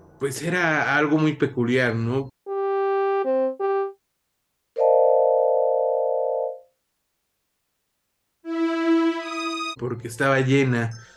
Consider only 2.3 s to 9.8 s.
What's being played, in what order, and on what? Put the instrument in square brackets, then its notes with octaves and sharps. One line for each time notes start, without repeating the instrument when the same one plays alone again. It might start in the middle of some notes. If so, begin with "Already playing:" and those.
[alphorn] G4
C4
G4
[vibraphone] A#4 C5 D5 D#5 F5 A5
[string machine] E4
D#6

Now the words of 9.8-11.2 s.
Porque estaba llena